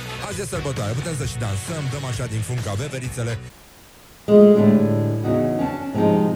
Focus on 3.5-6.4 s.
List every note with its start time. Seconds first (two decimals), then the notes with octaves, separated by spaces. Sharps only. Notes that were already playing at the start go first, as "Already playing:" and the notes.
4.28 G#3 A3 F4
4.55 A2 D3 G3 G#3 D4
5.23 E2 C#3 D#4 F#4
5.59 C#4 D4 G5 A5
5.94 G#2 C3 F3 G#3 D#4